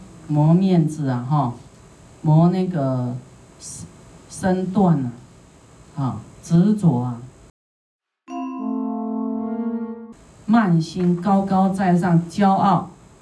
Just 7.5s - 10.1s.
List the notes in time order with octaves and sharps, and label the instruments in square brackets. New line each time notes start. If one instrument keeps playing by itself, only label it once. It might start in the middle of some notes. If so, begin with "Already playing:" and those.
[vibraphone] C4 F5 [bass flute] E4
[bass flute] A3
[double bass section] A#3